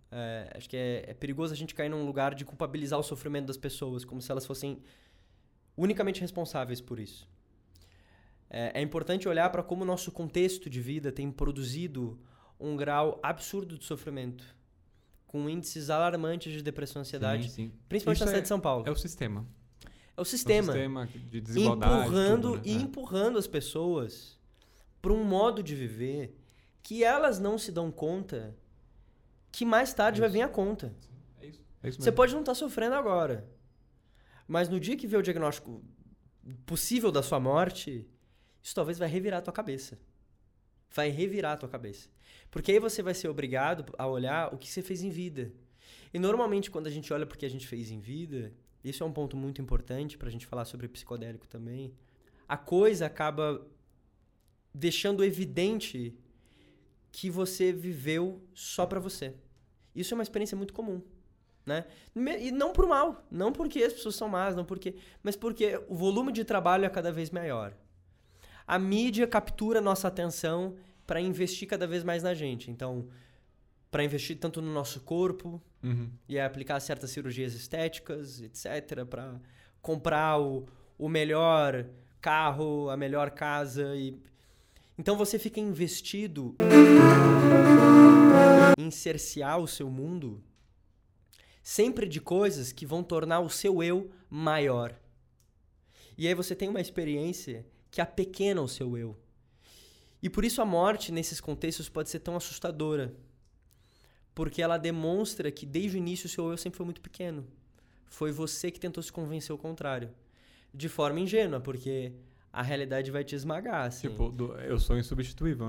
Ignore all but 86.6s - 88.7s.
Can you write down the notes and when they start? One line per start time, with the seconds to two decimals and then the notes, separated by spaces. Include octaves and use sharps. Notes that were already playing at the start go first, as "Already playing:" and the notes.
Already playing: F3 A3
86.70 A3 D4
86.84 D4
86.97 C#3 E4
87.11 F4
87.24 A#2 E4
87.38 D4
87.51 C#4 E4
87.64 D4
87.77 A#3 D4
88.04 E4
88.30 F3 C#4
88.57 F3